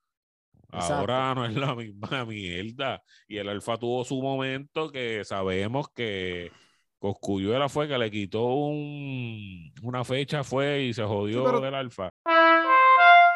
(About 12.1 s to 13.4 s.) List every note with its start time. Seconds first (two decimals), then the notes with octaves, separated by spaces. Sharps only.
12.27 E4
12.66 C5
12.98 F5